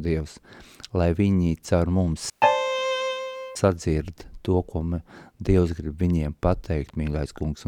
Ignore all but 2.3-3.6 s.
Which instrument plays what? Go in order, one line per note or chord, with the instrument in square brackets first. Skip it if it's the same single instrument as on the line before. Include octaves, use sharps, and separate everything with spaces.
[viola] C5 [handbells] D5 G#5 A5